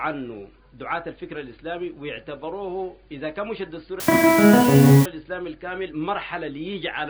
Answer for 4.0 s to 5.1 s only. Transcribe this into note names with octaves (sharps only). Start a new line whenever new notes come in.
E4
E4
G#3
B3
C#3
C#3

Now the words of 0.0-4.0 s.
عنه دعاة الفكر الإسلامي ويعتبروه إذا كان مش الدستور